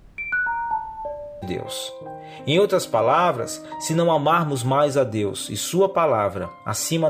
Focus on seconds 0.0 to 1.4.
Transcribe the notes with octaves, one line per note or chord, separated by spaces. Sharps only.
D7
F#6
A#5
A5
D5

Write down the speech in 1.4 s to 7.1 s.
Deus. Em outras palavras, se não amarmos mais a Deus e Sua palavra acima